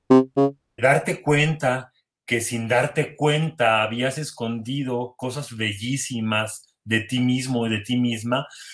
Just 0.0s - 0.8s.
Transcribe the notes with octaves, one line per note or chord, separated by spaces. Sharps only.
C3
C#3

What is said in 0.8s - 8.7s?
darte cuenta que sin darte cuenta habías escondido cosas bellísimas de ti mismo y de ti misma,